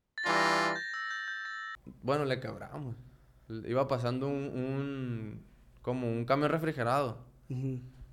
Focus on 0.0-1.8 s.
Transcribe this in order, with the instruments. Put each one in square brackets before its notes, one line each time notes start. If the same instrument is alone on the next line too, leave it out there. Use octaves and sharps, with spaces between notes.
[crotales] A6
[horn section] E3 G3 D4 F4 [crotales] A#6
[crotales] A#6
A6
A6
G6
E6
G6
G6
A6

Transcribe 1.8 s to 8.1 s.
bueno, le quebramos. Iba pasando un, un como un camión refrigerado.